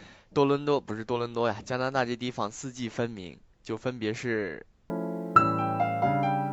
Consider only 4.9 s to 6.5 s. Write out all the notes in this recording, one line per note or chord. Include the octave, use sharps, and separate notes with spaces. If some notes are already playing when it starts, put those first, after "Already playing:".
Already playing: F3 A3 C#4 E4
A2 E3 G3 C#4 E6
G5
F5
C#3 G3 D4 F5
G5